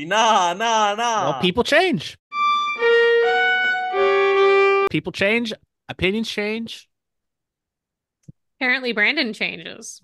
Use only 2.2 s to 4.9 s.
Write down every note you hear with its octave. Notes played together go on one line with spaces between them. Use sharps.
D6
A#4
F#5
G4 C#5
G4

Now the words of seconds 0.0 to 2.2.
Nah, nah, nah. Well, people change.